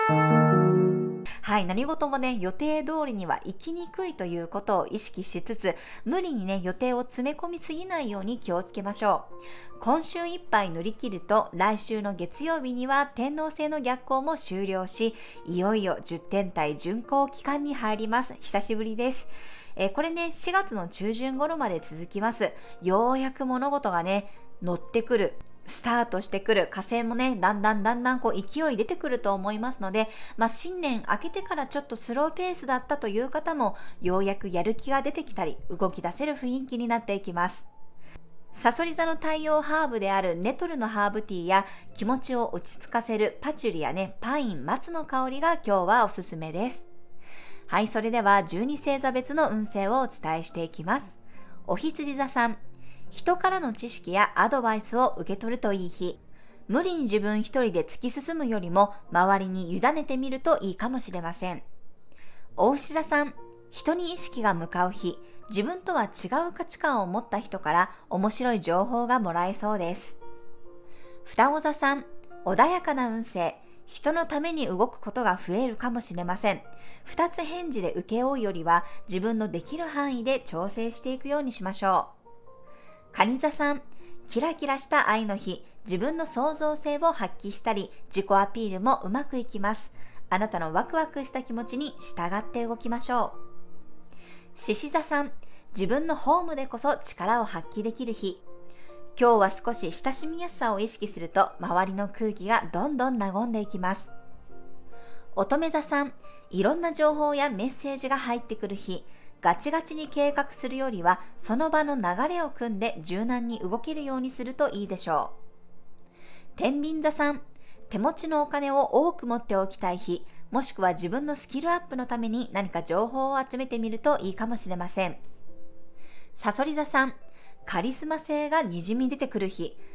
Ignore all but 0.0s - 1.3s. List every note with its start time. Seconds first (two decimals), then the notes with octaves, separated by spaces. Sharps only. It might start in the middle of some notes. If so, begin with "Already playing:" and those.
Already playing: A4
0.09 D#3
0.30 A#3
0.52 F#3